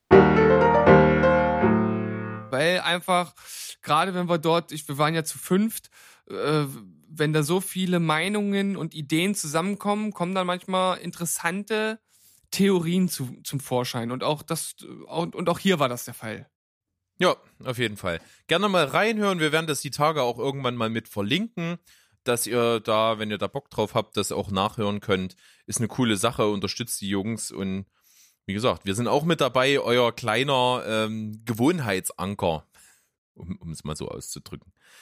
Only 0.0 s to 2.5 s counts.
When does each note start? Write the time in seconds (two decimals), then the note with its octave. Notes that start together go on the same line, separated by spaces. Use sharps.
0.11 D#2 D#3 G3 F#4
0.36 A4
0.50 C5
0.61 A#4
0.74 D5
0.86 D#2 D#3 G3 C5
1.23 C5
1.61 A2 F#3